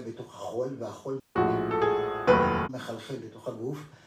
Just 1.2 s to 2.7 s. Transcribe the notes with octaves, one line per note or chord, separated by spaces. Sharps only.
A#1 A2 F3 G#3 F#4
A4
G#4
F1 D#2 D#3 F#3 B4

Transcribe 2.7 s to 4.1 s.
מחלחל בתוך הגוף,